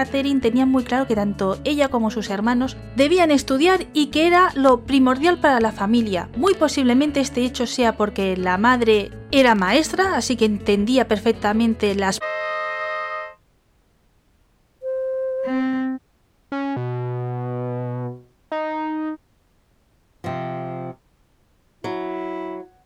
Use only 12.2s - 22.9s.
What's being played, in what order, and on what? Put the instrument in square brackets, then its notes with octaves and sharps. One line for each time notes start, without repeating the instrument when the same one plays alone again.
[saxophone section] A4 C5 D#5
[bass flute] C5
[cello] C4
[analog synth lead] C#4
B2
D#4
[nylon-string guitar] C3 F3
[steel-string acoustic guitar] F#3 [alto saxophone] E4